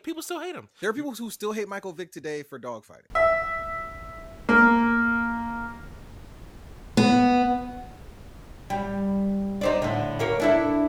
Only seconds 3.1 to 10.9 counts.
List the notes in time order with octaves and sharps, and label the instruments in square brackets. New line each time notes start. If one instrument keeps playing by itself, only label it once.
[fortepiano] E5
A#3
[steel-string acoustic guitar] B3
[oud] G3
D#4 C5 D5
A2 D3
A#3 C#4 A#4
D4 E4 A4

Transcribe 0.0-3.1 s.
People still hate him. There are people who still hate Michael Vick today for dogfighting.